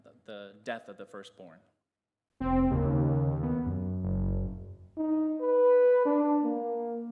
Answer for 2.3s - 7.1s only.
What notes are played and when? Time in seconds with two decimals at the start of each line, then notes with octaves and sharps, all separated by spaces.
2.40 F1 C4
2.71 D#2 C#3
3.43 B3
3.66 F#2
4.04 F#1
4.97 D#4
5.41 B4
6.05 D4
6.43 A#3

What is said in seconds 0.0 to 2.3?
the, death of the firstborn.